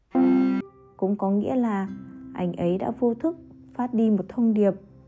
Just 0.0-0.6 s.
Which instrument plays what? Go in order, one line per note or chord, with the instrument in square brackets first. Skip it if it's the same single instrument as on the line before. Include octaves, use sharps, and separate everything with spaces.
[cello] G3 [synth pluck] C4 F4